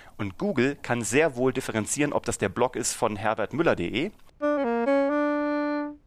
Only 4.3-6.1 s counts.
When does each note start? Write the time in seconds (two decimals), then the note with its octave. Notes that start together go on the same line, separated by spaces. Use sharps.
4.42 D4
4.57 C#4
4.64 A#3
4.86 C#4
5.10 D4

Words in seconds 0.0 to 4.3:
Und Google kann sehr wohl differenzieren, ob das der Blog ist von herbertmüller.de